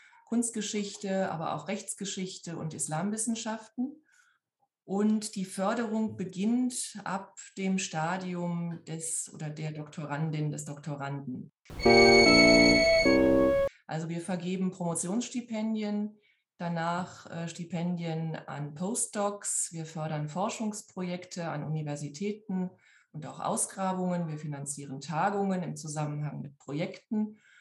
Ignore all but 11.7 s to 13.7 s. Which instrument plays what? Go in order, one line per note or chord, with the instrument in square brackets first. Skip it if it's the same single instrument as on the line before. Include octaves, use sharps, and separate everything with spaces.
[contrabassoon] A#2 [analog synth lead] G4 [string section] C#7
[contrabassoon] A#1 [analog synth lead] E5
[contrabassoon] C2 [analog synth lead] C#5